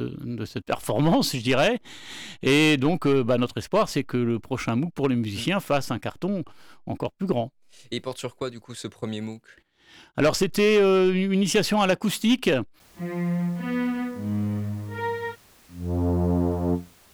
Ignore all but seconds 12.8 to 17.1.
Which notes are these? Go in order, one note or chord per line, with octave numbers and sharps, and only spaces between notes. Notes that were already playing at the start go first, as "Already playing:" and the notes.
F3
B3
G#2
A#4
F2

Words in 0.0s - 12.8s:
cette performance, je dirais. Et donc, bah, notre espoir, c'est que le prochain MOOC pour les musiciens fasse un carton encore plus grand. Et il porte sur quoi du coup ce premier MOOC? Alors c'était euh, une initiation à l'acoustique,